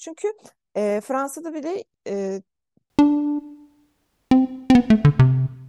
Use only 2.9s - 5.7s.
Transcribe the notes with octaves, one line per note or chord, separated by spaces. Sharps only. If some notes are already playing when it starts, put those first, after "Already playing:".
D4
C4
C4
B3
A3
D3
C3